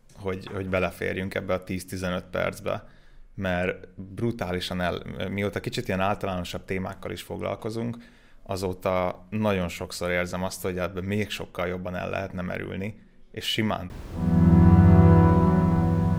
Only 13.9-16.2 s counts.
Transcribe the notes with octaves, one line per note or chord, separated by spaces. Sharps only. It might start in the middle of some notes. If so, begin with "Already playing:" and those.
E2 G2 E3 F#3 B3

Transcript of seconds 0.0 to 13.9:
hogy, hogy beleférjünk ebbe a 10-15 percbe, mert brutálisan el, mióta kicsit ilyen általánosabb témákkal is foglalkozunk, azóta nagyon sokszor érzem azt, hogy ebbe még sokkal jobban el lehetne merülni, és simán